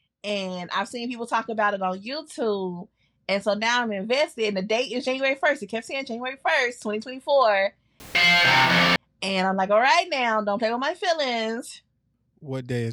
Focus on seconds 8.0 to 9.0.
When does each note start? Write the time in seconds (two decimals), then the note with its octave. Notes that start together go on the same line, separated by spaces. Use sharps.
8.16 C5 F5
8.45 C3 E3
8.70 F2 D3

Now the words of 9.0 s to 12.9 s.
And I'm like, all right, now, don't play with my feelings. What day is?